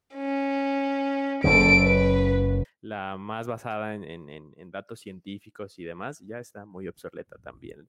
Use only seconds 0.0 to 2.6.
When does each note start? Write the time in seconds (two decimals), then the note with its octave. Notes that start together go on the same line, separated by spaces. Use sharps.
0.16 C#4
1.44 F#1 F#2 C#3 A4 D7
1.83 B4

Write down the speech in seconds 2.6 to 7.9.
la más basada en, datos científicos y demás, ya está muy obsoleta también.